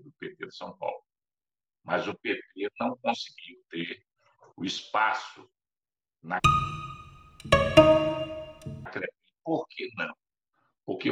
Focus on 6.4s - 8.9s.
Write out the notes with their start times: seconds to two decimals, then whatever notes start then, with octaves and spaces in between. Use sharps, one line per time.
6.45 D#6
7.53 C#5
7.77 D#4